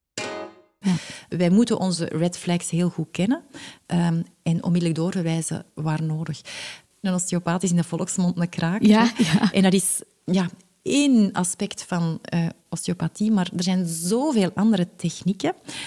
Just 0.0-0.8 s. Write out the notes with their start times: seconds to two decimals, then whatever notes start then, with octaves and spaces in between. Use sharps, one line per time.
0.18 G#3
0.21 F#2
0.24 A2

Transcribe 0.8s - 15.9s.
Ja. Wij moeten onze red flags heel goed kennen um, en onmiddellijk doorverwijzen waar nodig. Een osteopaat is in de volksmond een kraak. Ja, En dat is ja, één aspect van uh, osteopathie, maar er zijn zoveel andere technieken.